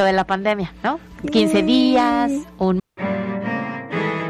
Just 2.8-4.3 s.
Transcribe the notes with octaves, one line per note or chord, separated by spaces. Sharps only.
F#2 A#2 F#3 G3
A2 C#3 A#3 C4
D#3 E3 G3 G#3 G#4 A4